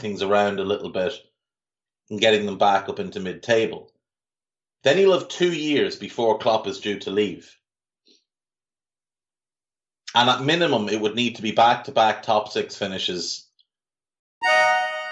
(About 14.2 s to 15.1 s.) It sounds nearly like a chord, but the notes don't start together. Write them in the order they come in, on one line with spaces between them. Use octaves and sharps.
A#5 F#5 D#5